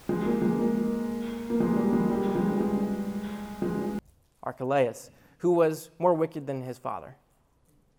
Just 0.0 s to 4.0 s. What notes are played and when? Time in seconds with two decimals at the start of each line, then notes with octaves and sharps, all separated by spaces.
0.09 G#3
0.25 A#3
0.42 G#3
0.59 A#3
1.50 A#3
1.60 G#3
1.76 G3
1.93 G#3
2.10 G3
2.35 G#3
2.60 G#3
3.62 G#3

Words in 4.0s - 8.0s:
Archelaus, who was more wicked than his father.